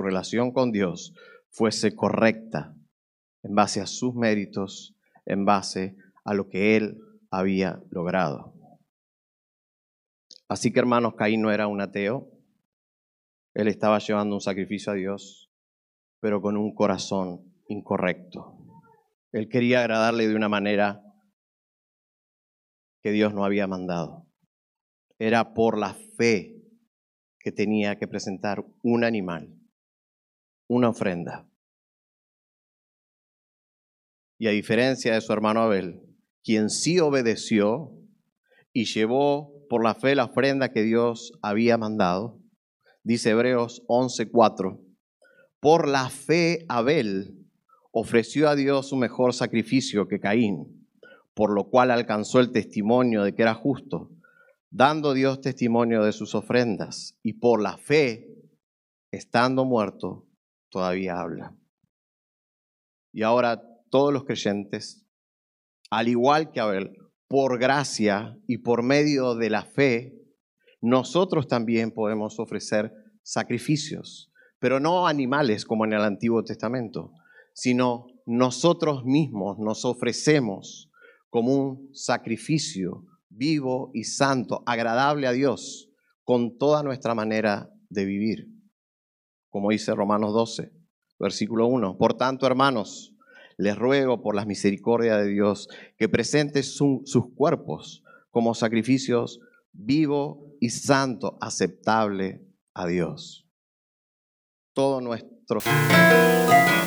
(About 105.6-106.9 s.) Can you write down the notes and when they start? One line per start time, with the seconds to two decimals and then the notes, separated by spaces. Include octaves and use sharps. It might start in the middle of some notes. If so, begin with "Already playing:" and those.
105.66 A#2 D3
105.90 F3 C4 E4 C#7
106.10 B3 A#4
106.48 E2 C#3 F5 D#6 B6
106.67 F#2 E3 G#3 D4